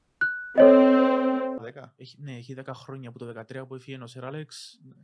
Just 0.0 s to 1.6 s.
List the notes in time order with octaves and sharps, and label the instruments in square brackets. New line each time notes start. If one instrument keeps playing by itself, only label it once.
[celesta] F#6
[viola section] C4 [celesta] A4 C#5 D#5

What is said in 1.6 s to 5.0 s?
Δέκα. Έχει, ναι, έχει 10 χρόνια από το 2013 που έφυγε ο Σερ Άλεξ.